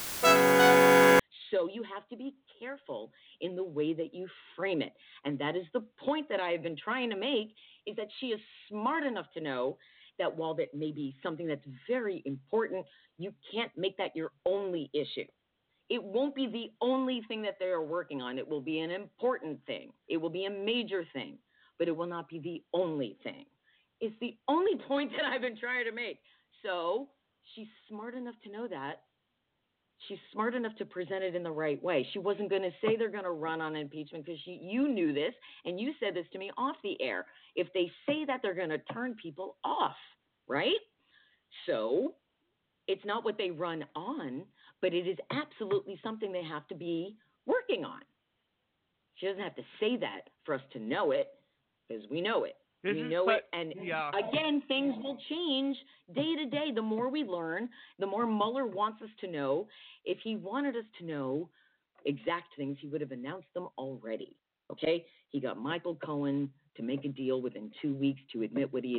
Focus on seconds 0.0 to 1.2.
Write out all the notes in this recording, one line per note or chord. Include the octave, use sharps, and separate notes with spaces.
C#3 F#3 B3 E5
F#5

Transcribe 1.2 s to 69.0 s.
So you have to be careful in the way that you frame it. And that is the point that I have been trying to make is that she is smart enough to know that while that may be something that's very important, you can't make that your only issue. It won't be the only thing that they are working on. It will be an important thing. It will be a major thing, but it will not be the only thing. It's the only point that I've been trying to make. So she's smart enough to know that. She's smart enough to present it in the right way. She wasn't going to say they're going to run on impeachment because you knew this and you said this to me off the air. If they say that, they're going to turn people off, right? So it's not what they run on, but it is absolutely something they have to be working on. She doesn't have to say that for us to know it because we know it. This we know it. And yeah. again, things will change day to day. The more we learn, the more Mueller wants us to know. If he wanted us to know exact things, he would have announced them already. Okay? He got Michael Cohen to make a deal within two weeks to admit what he